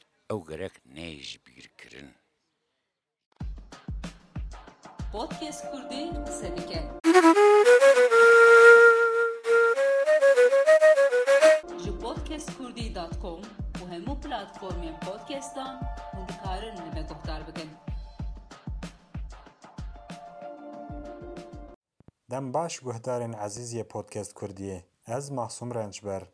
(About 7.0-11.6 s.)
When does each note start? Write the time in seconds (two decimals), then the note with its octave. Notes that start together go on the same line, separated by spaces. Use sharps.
7.05 E4
7.13 F#4
7.22 E4
7.35 G#4
7.65 B4
7.80 C#5
7.95 B4
8.10 A#4
9.45 A#4
9.76 C#5
10.06 D#5
10.21 C#5
10.36 B4
10.50 C#5
10.66 D#5
10.80 D#5
10.96 C#5
11.11 B4
11.26 C#5
11.41 D#5